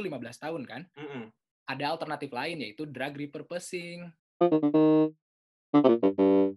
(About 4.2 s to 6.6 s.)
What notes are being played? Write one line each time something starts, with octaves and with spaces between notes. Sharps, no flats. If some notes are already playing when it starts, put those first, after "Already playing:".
F3
D#3
D3
D#3
D3
C3
A#2
G2
G2